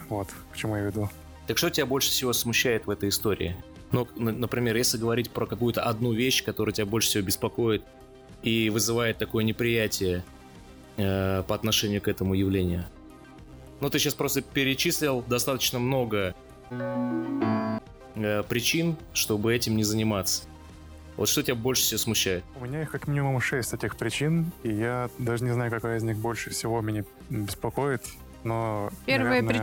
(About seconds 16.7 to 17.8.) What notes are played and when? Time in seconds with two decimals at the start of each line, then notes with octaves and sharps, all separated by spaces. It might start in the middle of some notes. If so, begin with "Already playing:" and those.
Already playing: B2
16.80 C#5
16.95 B3
17.11 E4
17.26 C#4
17.41 A2 A3
17.57 A3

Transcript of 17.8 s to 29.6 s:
э, причин, чтобы этим не заниматься. Вот что тебя больше всего смущает? У меня их как минимум шесть этих причин, и я даже не знаю, какая из них больше всего меня беспокоит, но... Первая наверное...